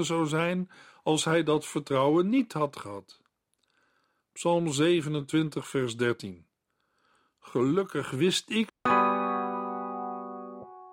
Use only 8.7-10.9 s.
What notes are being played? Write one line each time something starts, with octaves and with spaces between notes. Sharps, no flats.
G3 B3 F#4 G#5 B5 D#6